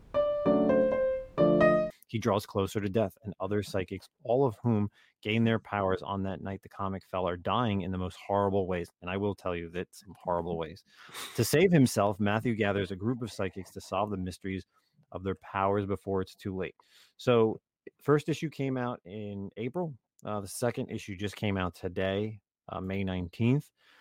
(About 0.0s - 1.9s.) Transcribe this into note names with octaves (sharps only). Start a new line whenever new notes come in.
D5
C#3 F#3 A3 D4 D5
C5
C5
D3 F3 A3 D5
D#5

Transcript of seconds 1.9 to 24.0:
he draws closer to death, and other psychics, all of whom gain their powers on that night the comic fell, are dying in the most horrible ways. And I will tell you that some horrible ways. To save himself, Matthew gathers a group of psychics to solve the mysteries of their powers before it's too late. So, first issue came out in April. Uh, the second issue just came out today, uh, May 19th.